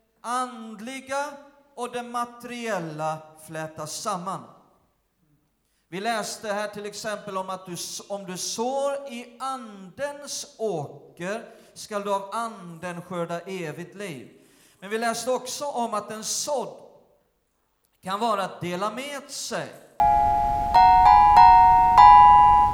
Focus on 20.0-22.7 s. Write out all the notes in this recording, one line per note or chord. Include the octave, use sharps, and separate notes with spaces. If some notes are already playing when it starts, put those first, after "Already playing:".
Already playing: F5 G#5
F#5 A#5
G#5 B5
F#5 A#5
G#5 B5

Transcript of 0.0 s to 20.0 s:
andliga och det materiella flätas samman. Vi läste här till exempel om att du, om du sår i Andens åker skall du av Anden skörda evigt liv. Men vi läste också om att en sådd kan vara att dela med sig,